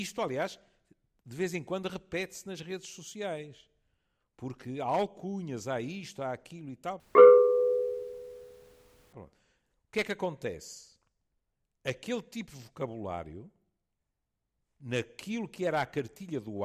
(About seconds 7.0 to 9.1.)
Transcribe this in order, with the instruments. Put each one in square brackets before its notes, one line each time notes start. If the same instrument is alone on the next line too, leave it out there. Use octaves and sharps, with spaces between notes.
[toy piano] G4 G#4 B4